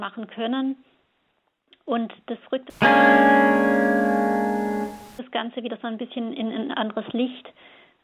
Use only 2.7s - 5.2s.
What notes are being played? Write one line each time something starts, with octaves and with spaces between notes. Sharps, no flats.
G#3 A#3 C#4 D4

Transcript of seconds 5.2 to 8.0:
das Ganze wieder so ein bisschen in ein anderes Licht.